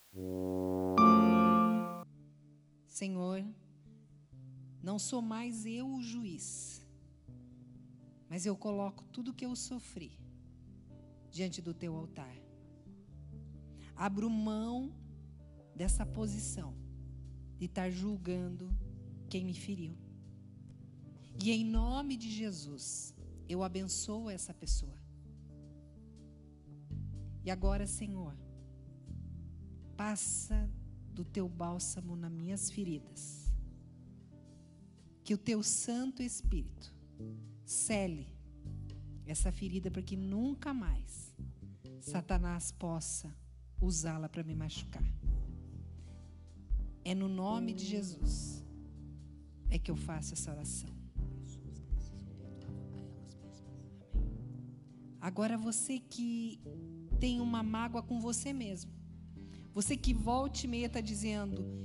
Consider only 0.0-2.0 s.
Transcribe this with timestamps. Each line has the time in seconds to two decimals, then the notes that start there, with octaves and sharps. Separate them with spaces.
0.16 F#2
0.98 F3 A3 D6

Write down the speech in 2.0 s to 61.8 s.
Senhor, não sou mais eu o juiz, mas eu coloco tudo que eu sofri diante do teu altar. Abro mão dessa posição de estar julgando quem me feriu. E em nome de Jesus, eu abençoo essa pessoa. E agora, Senhor, passa do teu bálsamo nas minhas feridas. Que o teu Santo Espírito cele essa ferida para que nunca mais Satanás possa usá-la para me machucar. É no nome de Jesus é que eu faço essa oração. Agora você que tem uma mágoa com você mesmo. Você que volte e meia está dizendo: